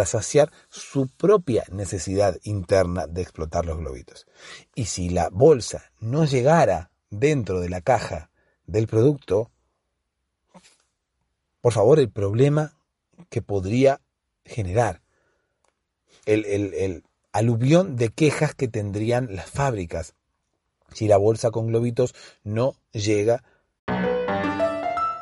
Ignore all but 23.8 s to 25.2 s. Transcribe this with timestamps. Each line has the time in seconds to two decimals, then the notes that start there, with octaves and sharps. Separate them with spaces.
23.88 B1
24.04 B4
24.28 G2
24.44 D4
24.60 E5
24.83 F5
24.97 E6